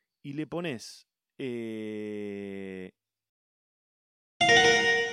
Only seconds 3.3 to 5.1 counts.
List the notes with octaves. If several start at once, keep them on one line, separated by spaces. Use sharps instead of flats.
F5
A#4
F#5
A#4